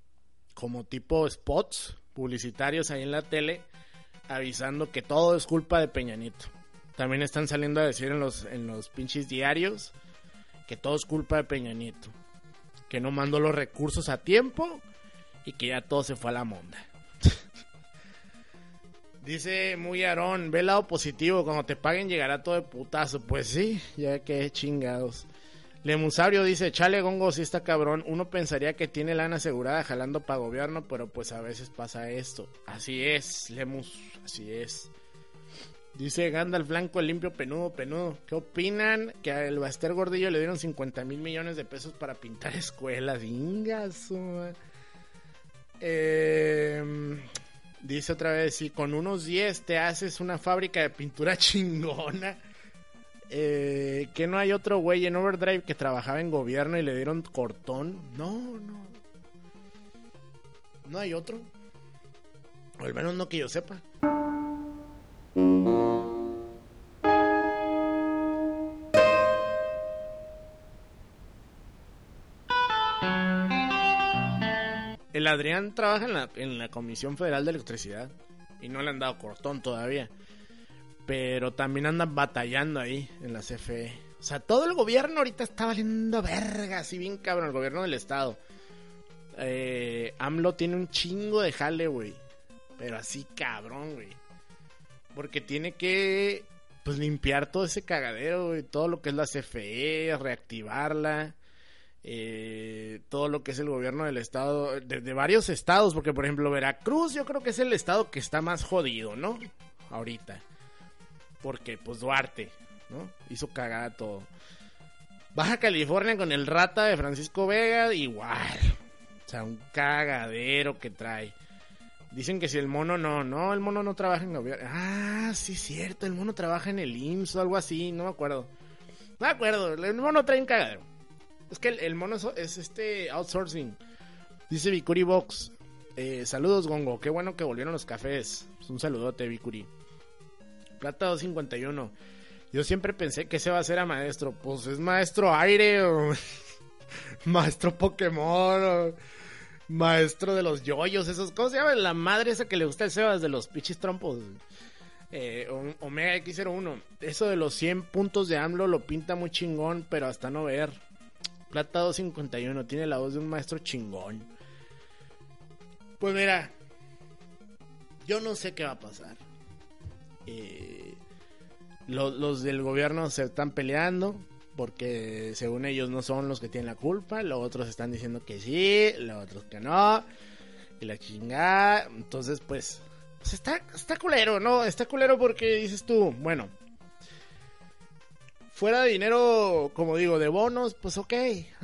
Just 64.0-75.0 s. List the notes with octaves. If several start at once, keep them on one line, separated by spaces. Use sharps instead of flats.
D4
F#2
A#2
D#4 G#4 G#5
D#4
C5 D#5
B4
A4
F#3
C4
G4
G4
B1
A3